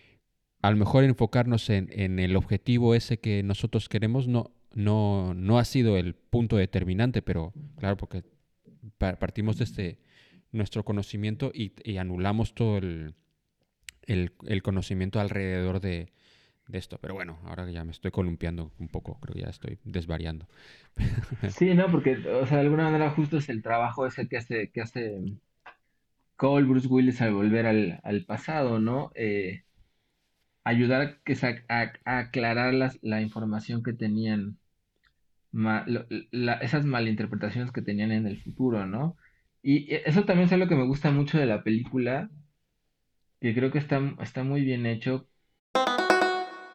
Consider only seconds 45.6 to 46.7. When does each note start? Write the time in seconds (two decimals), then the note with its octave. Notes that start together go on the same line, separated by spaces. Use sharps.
45.75 C4
45.87 B3
45.98 F#4
46.10 F#4
46.21 F#4